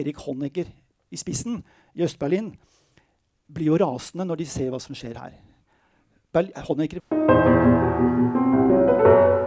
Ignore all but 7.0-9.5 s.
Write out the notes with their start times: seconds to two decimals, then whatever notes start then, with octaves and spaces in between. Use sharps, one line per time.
7.11 D#4
7.28 E2 C5
7.46 E2
7.64 E2
7.82 B2
7.99 B2
8.17 B2
8.35 C4
8.53 C2
8.70 F#3
8.87 B3 B4
8.99 A4
9.05 F#2
9.10 B4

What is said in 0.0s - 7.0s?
Erik Honecker i spissen, i Øst-Berlin, blir jo rasende når de ser hva som skjer her. Honecker